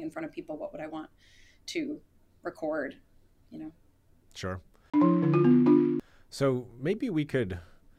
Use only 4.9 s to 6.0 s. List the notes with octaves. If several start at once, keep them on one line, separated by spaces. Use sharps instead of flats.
D4
F3 E4
D3 E4
F4
B3
D4 F4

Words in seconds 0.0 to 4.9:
in front of people? What would I want to record? You know? Sure.